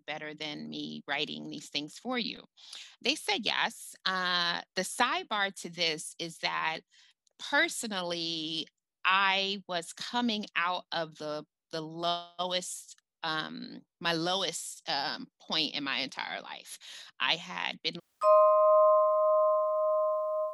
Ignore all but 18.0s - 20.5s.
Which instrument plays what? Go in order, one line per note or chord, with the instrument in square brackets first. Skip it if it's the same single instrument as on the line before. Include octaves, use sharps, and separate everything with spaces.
[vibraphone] D#5 C6 D#6